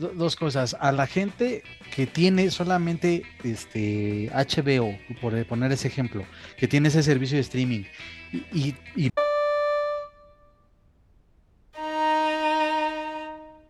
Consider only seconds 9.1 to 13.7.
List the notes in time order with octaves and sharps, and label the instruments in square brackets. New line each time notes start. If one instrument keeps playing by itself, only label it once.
[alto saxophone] D5
[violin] D#4 A#5